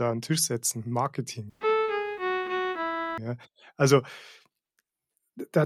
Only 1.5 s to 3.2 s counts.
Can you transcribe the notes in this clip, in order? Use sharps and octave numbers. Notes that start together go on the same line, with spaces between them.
A4
G#4
F#4
F#4
E4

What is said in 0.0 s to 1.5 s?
da den Tisch setzen? Marketing,